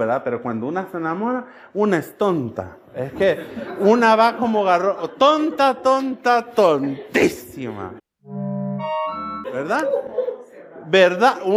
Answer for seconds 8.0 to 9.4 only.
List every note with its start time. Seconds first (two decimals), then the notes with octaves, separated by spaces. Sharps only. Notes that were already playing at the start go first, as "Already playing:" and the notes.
8.22 C#3 G3
8.78 D#5 A#5 C#6
9.06 D2 F3 G#3 D4 C#6 E6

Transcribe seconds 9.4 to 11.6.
¿verdad? ¿Verdad?